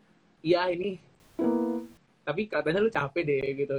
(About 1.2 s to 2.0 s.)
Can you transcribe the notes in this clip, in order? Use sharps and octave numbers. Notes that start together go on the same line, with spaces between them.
A#3 B3 E4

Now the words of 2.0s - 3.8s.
tapi katanya lu capek deh gitu.